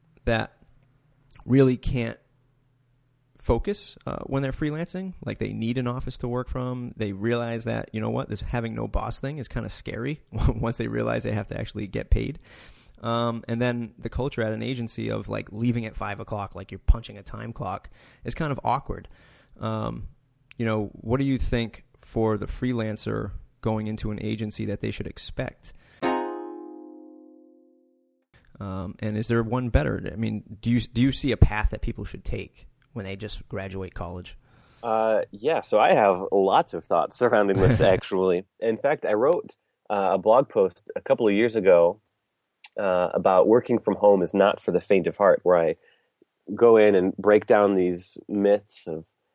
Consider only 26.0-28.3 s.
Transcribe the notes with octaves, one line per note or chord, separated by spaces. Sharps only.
C4 D#4 F4 G#4 F#5 A#5